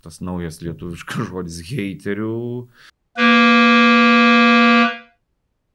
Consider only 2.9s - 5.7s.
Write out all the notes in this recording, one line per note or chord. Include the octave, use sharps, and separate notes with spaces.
A#3 B4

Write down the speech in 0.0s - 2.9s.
tas naujas lietuviškas žodis, heiterių